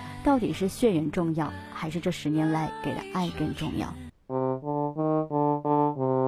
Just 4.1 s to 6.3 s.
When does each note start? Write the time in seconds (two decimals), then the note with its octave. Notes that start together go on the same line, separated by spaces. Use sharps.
4.30 C3
4.63 D3
4.97 D#3
5.30 D3
5.65 D3
5.97 C3